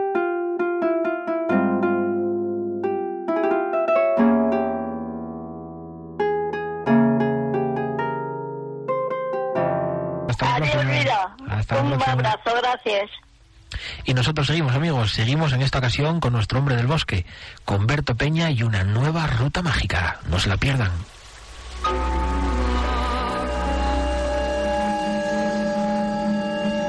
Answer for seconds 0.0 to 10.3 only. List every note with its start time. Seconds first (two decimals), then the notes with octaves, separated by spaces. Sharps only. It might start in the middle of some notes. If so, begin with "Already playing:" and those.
Already playing: G4
0.15 F4
0.59 F4
0.82 E4
1.05 F4
1.27 E4
1.49 G#2 G3 C4 F4
1.83 F4
2.83 G4
3.28 E4
3.36 G#4
3.43 G4
3.51 F4
3.73 E5
3.88 E5
3.95 C#5
4.17 E2 E3 A#3 C#4 G#4
4.52 G4
6.20 G#4
6.53 G#4
6.86 C#3 E3 A#3 C#4 G#4
7.20 G#4
7.54 G4
7.76 G#4
7.99 A#4
8.88 C5
9.10 C5
9.33 G4
9.55 F2 C#3 E3 G4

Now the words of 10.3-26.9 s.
Hasta la Adiós, próxima. vida. Hasta la Un abrazo, gracias. Y nosotros seguimos, amigos. Seguimos en esta ocasión con nuestro hombre del bosque, con Berto Peña y una nueva ruta mágica. No se la pierdan.